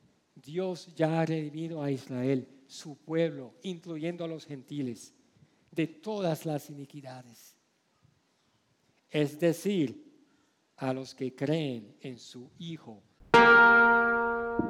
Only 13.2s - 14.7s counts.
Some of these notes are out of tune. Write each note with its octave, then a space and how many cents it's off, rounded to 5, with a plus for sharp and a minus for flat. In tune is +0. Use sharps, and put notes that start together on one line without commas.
A#3 +0 G4 +0 A#4 +0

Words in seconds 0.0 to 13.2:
Dios ya ha redimido a Israel, su pueblo, incluyendo a los gentiles, de todas las iniquidades. Es decir, a los que creen en su Hijo